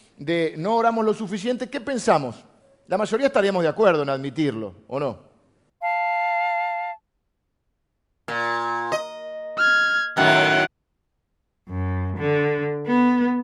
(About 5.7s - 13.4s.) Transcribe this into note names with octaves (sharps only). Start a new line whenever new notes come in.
F5 A5
A#2
D#5
F6 G#6
F#2 A2 D#3 F#5
F#2
D3
B3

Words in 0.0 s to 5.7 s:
de no oramos lo suficiente, ¿qué pensamos? La mayoría estaríamos de acuerdo en admitirlo, ¿o no?